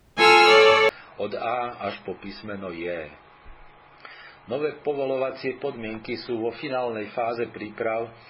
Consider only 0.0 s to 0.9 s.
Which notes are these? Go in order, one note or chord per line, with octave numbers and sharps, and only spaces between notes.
F4 A4 G#5 E6 F6
A4 C#5 D5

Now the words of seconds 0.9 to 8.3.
od A až po písmeno J. Nové povolovacie podmienky sú vo finálnej fáze príprav